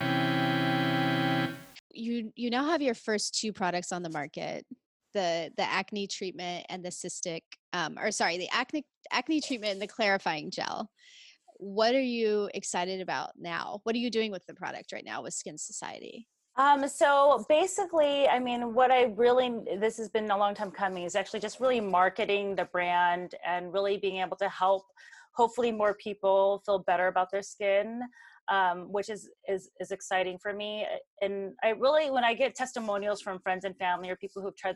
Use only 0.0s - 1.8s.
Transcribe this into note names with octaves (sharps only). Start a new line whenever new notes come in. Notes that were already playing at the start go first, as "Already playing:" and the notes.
C3 E3 C#4 G5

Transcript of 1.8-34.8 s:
You you now have your first two products on the market the the acne treatment and the cystic um, or sorry the acne acne treatment and the clarifying gel. What are you excited about now? What are you doing with the product right now with skin society? Um, so basically, I mean, what I really, this has been a long time coming, is actually just really marketing the brand and really being able to help hopefully more people feel better about their skin um, which is is is exciting for me. And I really, when I get testimonials from friends and family or people who've tried